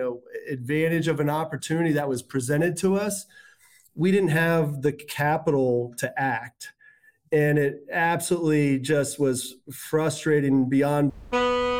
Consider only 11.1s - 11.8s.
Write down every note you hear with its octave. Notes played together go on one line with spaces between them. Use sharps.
B3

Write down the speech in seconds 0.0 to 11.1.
know, advantage of an opportunity that was presented to us, we didn't have the capital to act. And it absolutely just was frustrating beyond